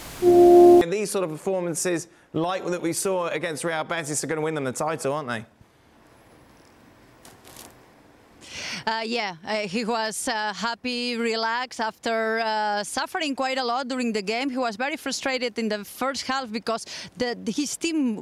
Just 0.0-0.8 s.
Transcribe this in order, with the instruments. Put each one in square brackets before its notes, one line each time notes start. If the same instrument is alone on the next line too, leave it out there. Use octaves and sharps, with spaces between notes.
[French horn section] A#2 G#3 C#4 F4